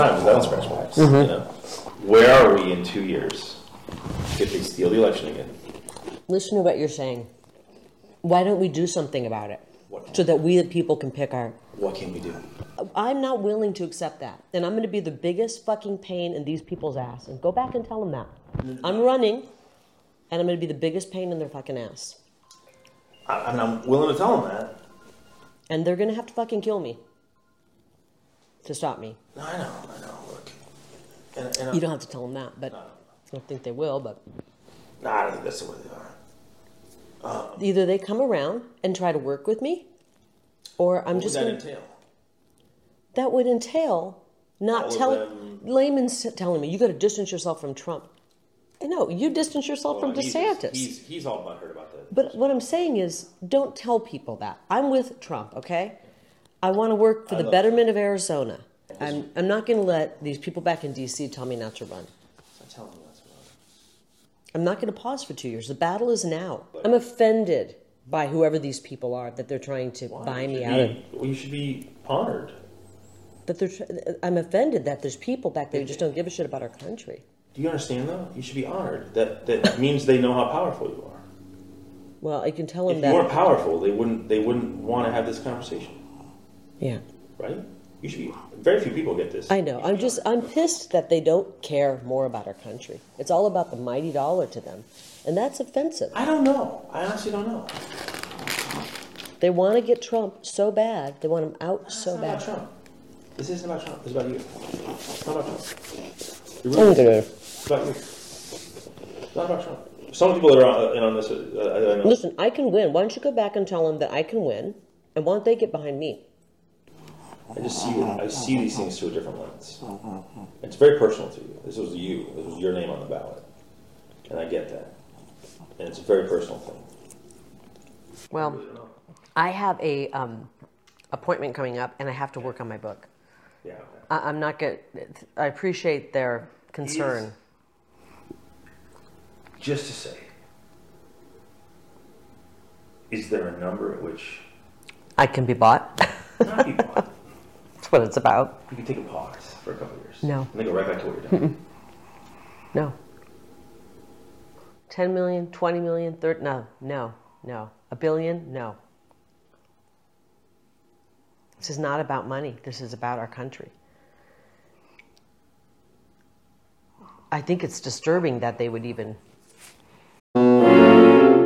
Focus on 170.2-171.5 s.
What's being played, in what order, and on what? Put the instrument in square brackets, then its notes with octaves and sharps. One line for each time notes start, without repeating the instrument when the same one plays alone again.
[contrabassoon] B2
[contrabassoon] A#2 [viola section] F#3 A#3 C#4 F4 A4
[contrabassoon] A2
A#2
C3